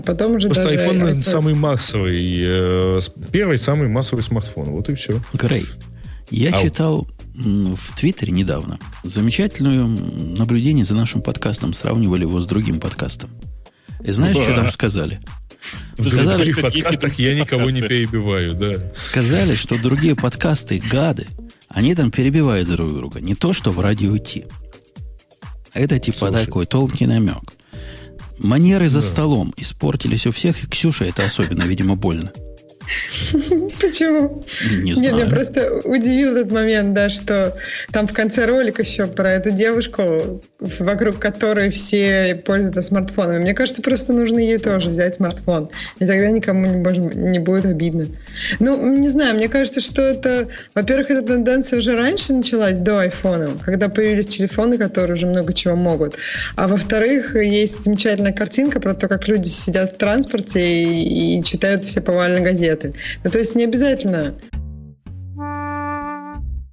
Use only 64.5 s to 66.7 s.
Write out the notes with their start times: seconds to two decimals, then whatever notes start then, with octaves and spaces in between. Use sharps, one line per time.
64.53 D2
65.06 F#2
65.36 D4
66.01 F#3
66.34 F1 C2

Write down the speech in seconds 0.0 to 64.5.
Потом уже Просто даже iPhone iPad. самый массовый, э, первый самый массовый смартфон. Вот и все. Грей. Я Ау. читал в Твиттере недавно замечательное наблюдение за нашим подкастом. Сравнивали его с другим подкастом. И знаешь, Да. что там сказали? В Сказали, других что подкастах я никого не подкасты. перебиваю, да. Сказали, что другие подкасты гады. Они там перебивают друг друга. Не то, что в радио Ти. Это типа Слушай. такой тонкий намек. Манеры за Да. столом испортились у всех, и Ксюша это особенно, видимо, больно. Почему? Не Не, знаю. меня просто удивил этот момент, да, что там в конце ролика еще про эту девушку, вокруг которой все пользуются смартфонами. Мне кажется, просто нужно ей тоже взять смартфон. И тогда никому не, может- не будет обидно. Ну, не знаю, мне кажется, что это... Во-первых, эта тенденция уже раньше началась, до айфона, когда появились телефоны, которые уже много чего могут. А во-вторых, есть замечательная картинка про то, как люди сидят в транспорте и, и читают все повально газеты. Ну, то есть не обязательно